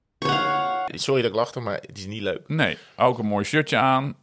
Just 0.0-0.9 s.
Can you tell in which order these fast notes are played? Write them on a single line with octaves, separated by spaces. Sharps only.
C#6 C#5 F#5 F5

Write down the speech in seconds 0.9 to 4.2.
Sorry dat ik lachte, maar het is niet leuk. Nee, ook een mooi shirtje aan.